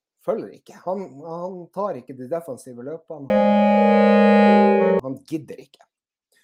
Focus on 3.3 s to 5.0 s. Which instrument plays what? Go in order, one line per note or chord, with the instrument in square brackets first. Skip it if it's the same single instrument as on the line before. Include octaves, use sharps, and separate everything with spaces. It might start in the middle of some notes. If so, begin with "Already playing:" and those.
Already playing: [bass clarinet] G#3 [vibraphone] C5 D5
[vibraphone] C#5
C5
B4
A#4 C5
G4 A4
[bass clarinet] F#3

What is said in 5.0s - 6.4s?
Han gidder ikke.